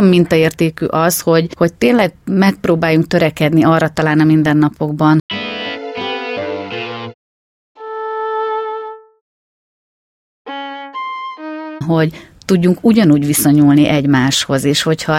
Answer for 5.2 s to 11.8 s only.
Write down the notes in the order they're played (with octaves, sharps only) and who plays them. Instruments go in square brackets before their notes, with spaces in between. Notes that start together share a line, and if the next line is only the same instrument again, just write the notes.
[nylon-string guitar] G#3 A#3 D4 [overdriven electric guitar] B3 E4 [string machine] A4 B4 F5
[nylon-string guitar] C#4
[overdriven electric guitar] B3 [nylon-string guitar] C4 G4
[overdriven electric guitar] G2 [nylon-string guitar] D#4 D5
[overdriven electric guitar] A#2 [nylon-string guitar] F4
[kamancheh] A4
C#4
C6
D#4